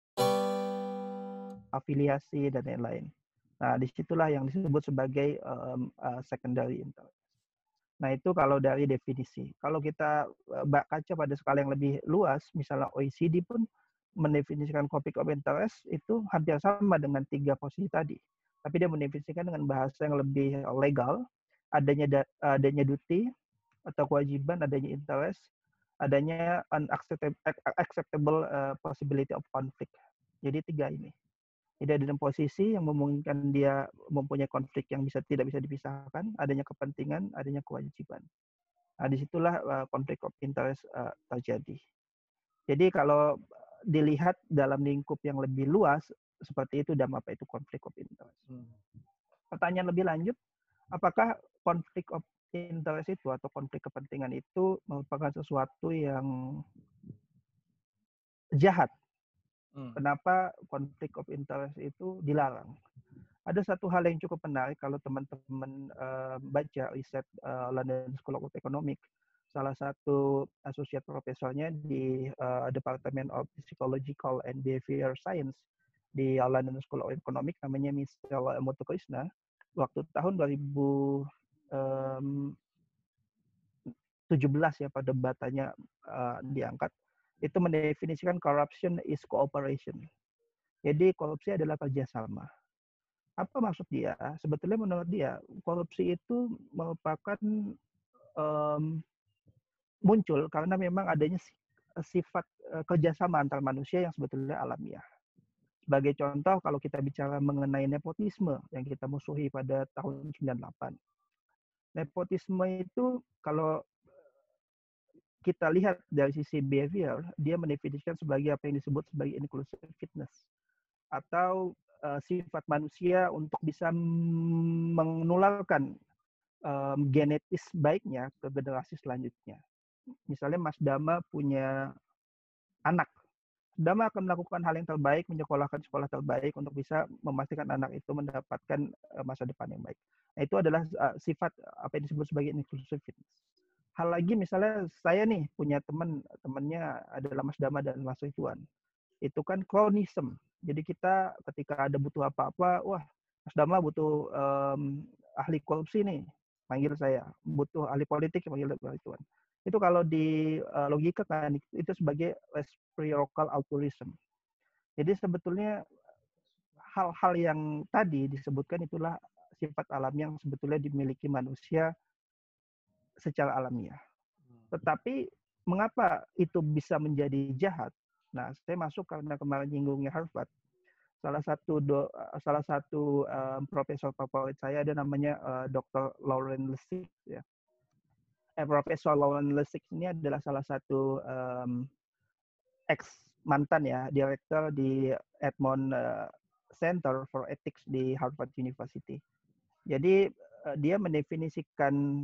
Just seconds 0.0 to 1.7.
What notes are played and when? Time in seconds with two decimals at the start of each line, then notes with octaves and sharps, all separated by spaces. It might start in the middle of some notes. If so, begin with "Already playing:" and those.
0.18 G3 B3 D5 G5 C#6